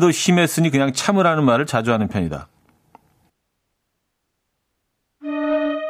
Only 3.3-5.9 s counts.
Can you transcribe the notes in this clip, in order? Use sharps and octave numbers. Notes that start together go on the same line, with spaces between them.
D4 D#5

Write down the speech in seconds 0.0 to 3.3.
더 심했으니 그냥 참으라는 말을 자주 하는 편이다.